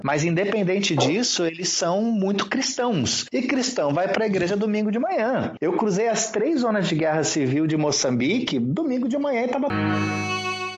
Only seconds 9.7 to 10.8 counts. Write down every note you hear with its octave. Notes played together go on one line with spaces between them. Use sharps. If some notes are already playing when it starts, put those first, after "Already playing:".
Already playing: G#2 D#3 F#3
F#4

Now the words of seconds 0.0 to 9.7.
Mas independente disso, eles são muito cristãos. E cristão vai para a igreja domingo de manhã. Eu cruzei as três zonas de guerra civil de Moçambique domingo de manhã e tava